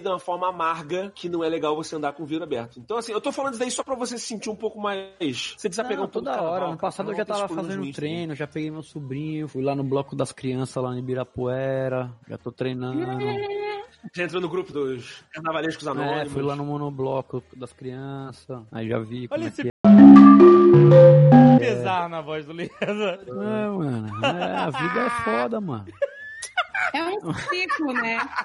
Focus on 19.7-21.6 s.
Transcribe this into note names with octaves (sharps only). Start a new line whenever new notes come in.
G#3
C#4
D6
F4
D3
C5
B3